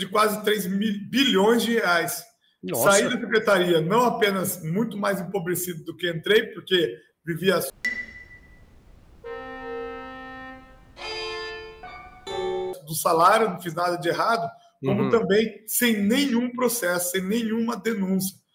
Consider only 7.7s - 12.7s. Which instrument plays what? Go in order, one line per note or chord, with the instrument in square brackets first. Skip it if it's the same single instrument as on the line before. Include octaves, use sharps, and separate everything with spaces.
[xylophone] B6
[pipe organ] C4 [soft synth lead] A#4
[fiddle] F4 A4
[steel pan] F#5 D6
[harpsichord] F#3 A4 [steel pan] G4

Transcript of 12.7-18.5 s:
do salário, não fiz nada de errado, como uhum. também sem nenhum processo, sem nenhuma denúncia,